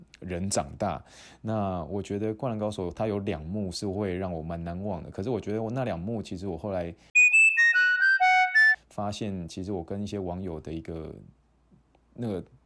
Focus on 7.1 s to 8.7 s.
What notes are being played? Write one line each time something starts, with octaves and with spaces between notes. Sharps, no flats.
D#7
E7
A#6
F#6
G6
F#5
A6